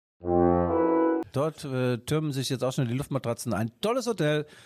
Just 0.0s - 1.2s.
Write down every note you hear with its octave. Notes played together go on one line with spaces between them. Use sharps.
F2
C#4 E4 F#4 A#4 B4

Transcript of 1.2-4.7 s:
Dort äh, türmen sich jetzt auch schon die Luftmatratzen. Ein tolles Hotel.